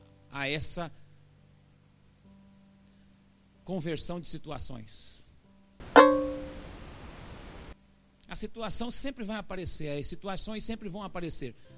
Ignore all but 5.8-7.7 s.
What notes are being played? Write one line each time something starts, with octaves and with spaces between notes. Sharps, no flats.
D4 C5 C#5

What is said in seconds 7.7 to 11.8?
A situação sempre vai aparecer, as situações sempre vão aparecer